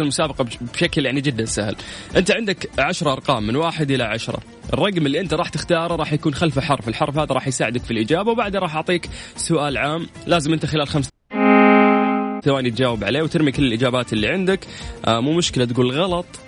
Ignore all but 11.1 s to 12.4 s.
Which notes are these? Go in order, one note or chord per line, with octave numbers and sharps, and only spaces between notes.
G#3 C4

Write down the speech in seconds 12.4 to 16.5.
ثواني تجاوب عليه وترمي كل الإجابات اللي عندك. آه مو مشكلة تقول غلط.